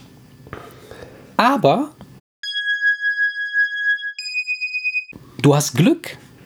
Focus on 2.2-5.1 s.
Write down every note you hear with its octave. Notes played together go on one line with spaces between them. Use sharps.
G#6
D#7